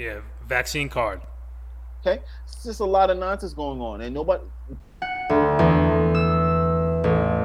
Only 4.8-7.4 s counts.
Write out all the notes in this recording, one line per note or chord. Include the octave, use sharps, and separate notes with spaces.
F#5
D2
E2
E6
A1